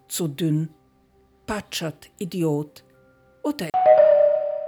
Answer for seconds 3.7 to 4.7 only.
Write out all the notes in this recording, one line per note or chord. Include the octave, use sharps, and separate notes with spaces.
F#5
D#5
D5